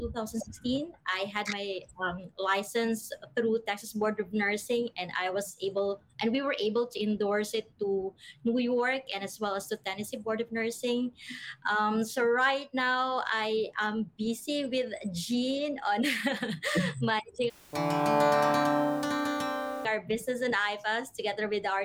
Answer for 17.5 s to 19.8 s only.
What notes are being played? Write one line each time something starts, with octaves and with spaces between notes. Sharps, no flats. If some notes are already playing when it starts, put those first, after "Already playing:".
D3 E3
G3
A3
D4
C4
A#3
C4
C4
D4
C4
D4
C4